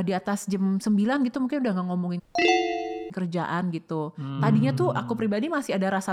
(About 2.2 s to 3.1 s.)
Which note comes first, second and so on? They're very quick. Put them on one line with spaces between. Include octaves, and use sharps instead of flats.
F5 E4 F4 A4 F#5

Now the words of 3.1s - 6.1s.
kerjaan gitu Hmm. tadinya tuh aku pribadi masih ada rasa